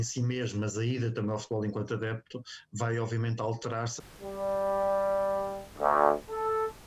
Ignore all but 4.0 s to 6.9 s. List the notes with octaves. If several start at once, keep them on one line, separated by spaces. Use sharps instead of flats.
G3
D2
A4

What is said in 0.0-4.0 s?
si mesma, mas a ida também ao futebol enquanto adepto, vai obviamente alterar-se